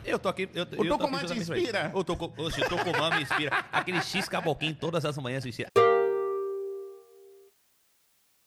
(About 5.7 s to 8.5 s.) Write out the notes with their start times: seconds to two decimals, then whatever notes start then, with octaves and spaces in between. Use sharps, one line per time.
5.76 G4 A#4 F5